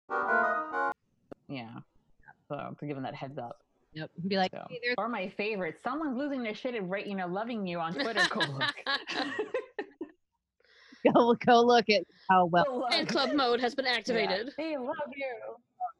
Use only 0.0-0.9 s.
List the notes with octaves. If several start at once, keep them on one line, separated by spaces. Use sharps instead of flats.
B3 D4 F#4 G4 A#4
A3 A#3 F4 A#4 B4
D#5 D#6
D#4
C#4 F4 A#4 F#5